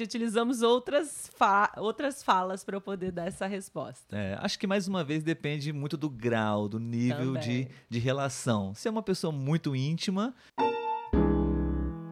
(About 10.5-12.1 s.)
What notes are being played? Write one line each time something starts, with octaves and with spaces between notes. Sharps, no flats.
A#4 A5 A#5
C2 E3 G#3 D4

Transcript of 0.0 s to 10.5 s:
utilizamos outras, fa outras falas para poder dar essa resposta. É, acho que mais uma vez depende muito do grau, do nível de, de relação. Se é uma pessoa muito íntima,